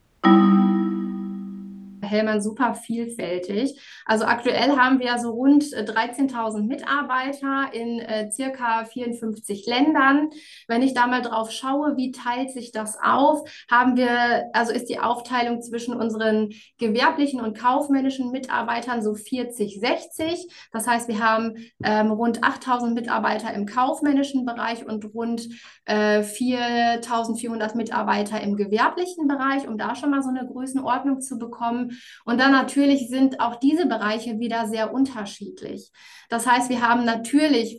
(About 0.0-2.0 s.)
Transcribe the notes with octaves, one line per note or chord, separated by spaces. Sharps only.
G3 B3 D#4 E4